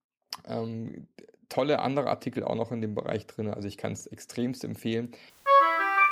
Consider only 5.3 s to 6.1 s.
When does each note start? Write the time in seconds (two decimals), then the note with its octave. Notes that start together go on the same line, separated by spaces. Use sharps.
5.47 C#5
5.60 E4
5.79 G4
5.97 D6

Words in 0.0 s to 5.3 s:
Ähm, tolle andere Artikel auch noch in dem Bereich drin. Also ich kann es extremst empfehlen.